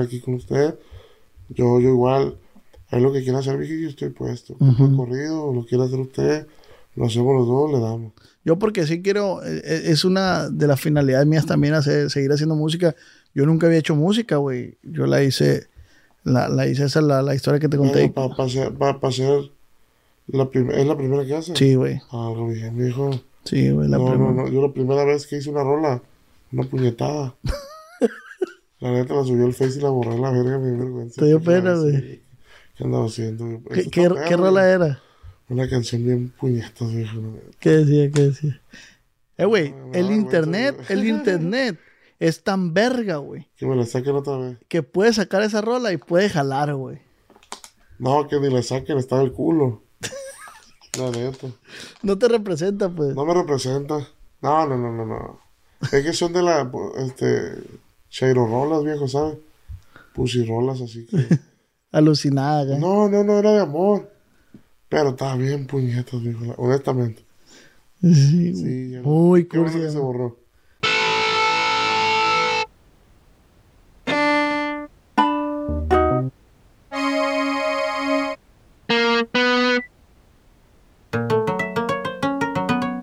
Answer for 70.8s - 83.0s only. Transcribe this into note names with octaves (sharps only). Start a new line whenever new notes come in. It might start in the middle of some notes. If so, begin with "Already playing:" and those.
A4 B4
D4
D4 A5 B5
D#2
D#4 F4 F#4
C3
C#4 D#5 C6 C#7 D#7
A#3
B3
A#2
A3
F#3
E5
A#3
C#5
C5
C#4
A#4
F#3
B3
C#5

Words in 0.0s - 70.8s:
aquí con usted. Yo, yo igual, es lo que quiera hacer, viejo, yo estoy puesto. Un corrido, lo quiera hacer usted, lo hacemos los dos, le damos. Yo porque sí quiero, eh, eh, es una de las finalidades mías también hacer, seguir haciendo música. Yo nunca había hecho música, güey. Yo la hice, la, la hice esa, la, la historia que te conté. Para hacer, pa, pa hacer la ¿es la primera que hace? Sí, güey. Algo bien, viejo. Sí, güey. La no, primera. no, no, yo la primera vez que hice una rola, una puñetada. la neta la subió al Face y la borré la verga, mi vergüenza. Te dio Porque, pena, ah, güey. ¿Qué andaba haciendo? ¿Qué, rola era? Una canción bien puñetas, viejo. la neta. ¿Qué decía? ¿Qué decía? Eh, güey, el internet, el internet es tan verga, güey, Que me la saquen otra vez. que puede sacar esa rola y puede jalar, güey. No, que ni la saquen, está el culo. La neta. No te representa, pues. No me representa. No, no, no, no, no. Es que son de la, este, Cheiro rolas, viejo, ¿sabes? Pussy rolas, así que. Alucinada, güey. No, no, no era de amor. Pero estaba bien puñetas, la- honestamente. Sí. Sí, Muy bueno cursi. que se borró.